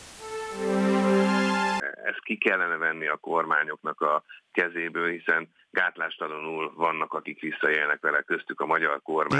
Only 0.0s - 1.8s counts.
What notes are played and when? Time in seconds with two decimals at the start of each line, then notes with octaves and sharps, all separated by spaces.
0.17 A4
0.50 G3 C4
1.00 G#5 A5 C6 F6
1.44 A5 D#7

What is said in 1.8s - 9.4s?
ezt ki kellene venni a kormányoknak a kezéből, hiszen gátlástalanul vannak, akik visszajelnek vele, köztük a magyar kormány.